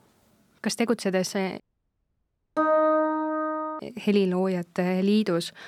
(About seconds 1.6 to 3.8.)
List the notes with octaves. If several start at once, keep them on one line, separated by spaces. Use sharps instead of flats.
D#4